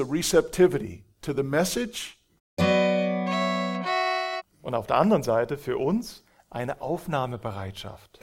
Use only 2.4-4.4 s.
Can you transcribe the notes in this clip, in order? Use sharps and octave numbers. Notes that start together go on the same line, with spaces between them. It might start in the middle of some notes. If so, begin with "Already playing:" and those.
F#3 B3 D5 D#5
C#5 E5
F#4 E5